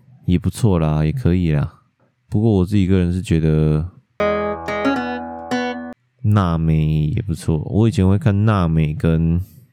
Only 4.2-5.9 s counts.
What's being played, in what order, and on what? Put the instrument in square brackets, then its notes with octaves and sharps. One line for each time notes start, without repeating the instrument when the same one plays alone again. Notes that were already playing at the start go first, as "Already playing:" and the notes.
Already playing: [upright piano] E2 [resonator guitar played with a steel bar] G#3
[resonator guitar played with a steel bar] G#3
C#4
B3
B3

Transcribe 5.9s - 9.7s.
娜美也不错。我以前会看娜美跟